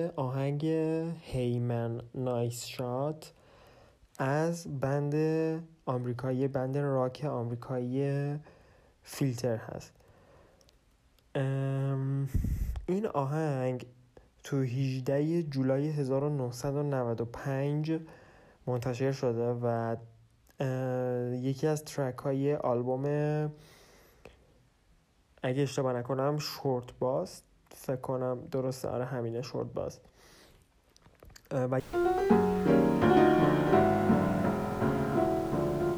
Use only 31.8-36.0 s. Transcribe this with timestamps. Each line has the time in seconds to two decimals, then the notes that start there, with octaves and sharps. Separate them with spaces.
31.93 F4
32.05 F#4
32.18 G4
32.30 F#2 F#4 G#4
32.65 D#3 G3 A#3 C#4
33.02 D2 F4
33.10 F#4
33.17 D#4 F4
33.38 D3 F3
33.67 G4
33.73 G#1 E4 F#4
34.09 F#2 D3
34.44 E1
34.80 D2 C#3
35.12 F4
35.15 E1 E4 F#4
35.52 D2 D3 F3
35.80 F4